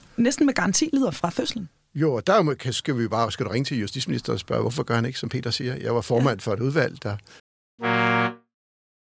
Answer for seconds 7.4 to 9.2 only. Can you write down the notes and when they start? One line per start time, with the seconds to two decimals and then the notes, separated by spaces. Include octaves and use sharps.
7.81 A#2 F#3 A#3